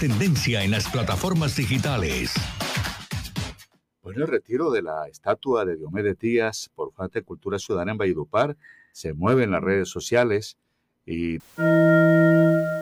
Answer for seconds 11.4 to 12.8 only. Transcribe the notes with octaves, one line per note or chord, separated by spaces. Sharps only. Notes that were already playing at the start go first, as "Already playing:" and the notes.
E3 A#4 D#5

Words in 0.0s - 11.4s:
tendencia en las plataformas digitales. Bueno, el retiro de la estatua de Diomedes Díaz por falta de cultura ciudadana en Valledupar se mueve en las redes sociales y